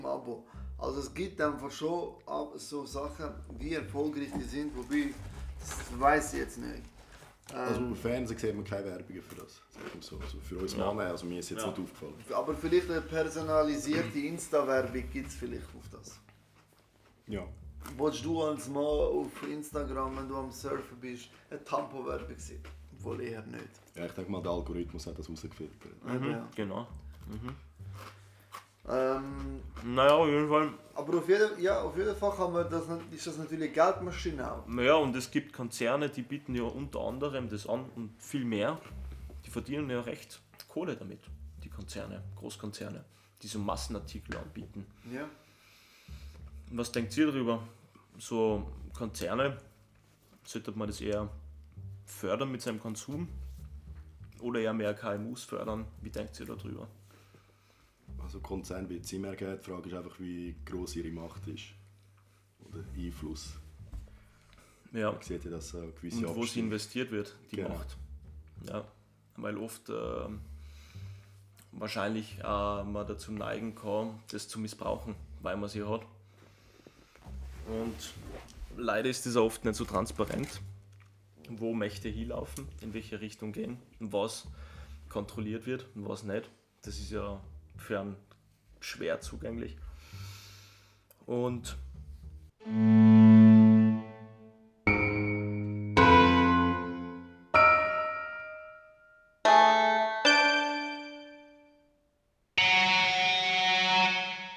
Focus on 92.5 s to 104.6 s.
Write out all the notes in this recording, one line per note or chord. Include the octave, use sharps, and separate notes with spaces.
A2 A3
G#2 C#7 D7
F2 A4 B4 C6 C#7
D#5 E6 F6 D7
A3 G#4
D4 A5 G6 D7
F#5 A#5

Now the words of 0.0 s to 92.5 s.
Abo. Also es gibt einfach schon so Sachen, wie erfolgreich die sind, wobei, das weiß ich jetzt nicht. Ähm, Also im Fernsehen sieht man keine Werbungen für das. So. Also für uns Ja. Männer, also mir ist jetzt Ja. nicht aufgefallen. aber vielleicht eine personalisierte Insta-Werbung gibt es vielleicht auf das. Ja. Wolltest du als Mann auf Instagram, wenn du am Surfen bist, eine Tampo-Werbung sehen? Wohl eher nicht. ja, ich denke mal, der Algorithmus hat das rausgefiltert. Mhm, ja. genau. Ähm, Naja, auf jeden Fall. aber auf jeden, ja, auf jeden Fall kann man das, ist das natürlich Geldmaschine auch. Naja, und es gibt Konzerne, die bieten ja unter anderem das an und viel mehr. Die verdienen ja recht Kohle damit, die Konzerne, Großkonzerne, die so Massenartikel anbieten. Ja. Was denkt ihr darüber? So Konzerne, sollte man das eher fördern mit seinem Konsum oder eher mehr KMUs fördern? Wie denkt ihr darüber? Also Konzern wird es immer geben. Die Frage ist einfach, wie groß ihre Macht ist. Oder Einfluss. Ja, Man sieht ja, dass äh, gewisse und wo sie investiert wird, die Genau. Macht. Ja, weil oft ähm, wahrscheinlich äh, man dazu neigen kann, das zu missbrauchen, weil man sie hat. Und leider ist das oft nicht so transparent. wo Mächte hinlaufen, in welche Richtung gehen, was kontrolliert wird und was nicht. Das ist ja für einen schwer zugänglich. Und